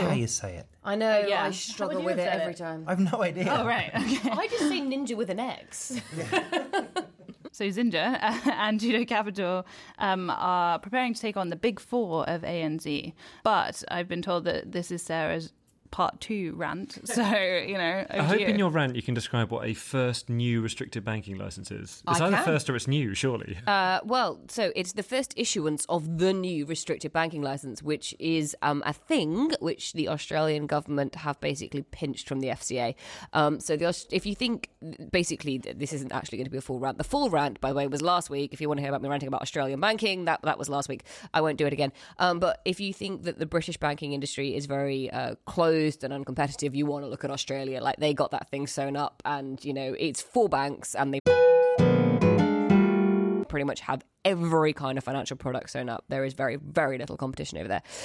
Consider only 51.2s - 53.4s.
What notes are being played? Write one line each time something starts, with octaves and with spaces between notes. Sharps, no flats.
B4 G#5
A#2 D3 F3 G#3 A#3 B3
G#2 F3 F#3 B4
G#3 D4 A4 F5
G3 A3 F4 F#4 A#4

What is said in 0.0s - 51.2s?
how you say it? I know, yeah. I struggle with it every it? time. I've no idea. Oh right, okay. I just say ninja with an X. So Xinja and Judo Capital um, are preparing to take on the big four of ANZ. But I've been told that this is Sarah's part two rant. So, you know, I hope in your rant you can describe what a first new restricted banking license is. It's I either can. first or it's new, surely. Uh, well, so it's the first issuance of the new restricted banking license, which is um, a thing which the Australian government have basically pinched from the FCA. Um, so the, if you think basically this isn't actually going to be a full rant, the full rant, by the way, was last week. If you want to hear about me ranting about Australian banking, that that was last week. I won't do it again. Um, but if you think that the British banking industry is very uh, closed and uncompetitive, you want to look at Australia. Like they got that thing sewn up, and you know it's four banks, and they